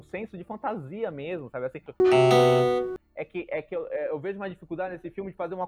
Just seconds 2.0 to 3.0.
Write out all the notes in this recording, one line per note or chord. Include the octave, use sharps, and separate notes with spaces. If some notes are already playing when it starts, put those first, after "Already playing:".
Already playing: F#4
C3
B3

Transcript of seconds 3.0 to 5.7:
é que, é que eu, é, eu vejo uma dificuldade nesse filme de fazer uma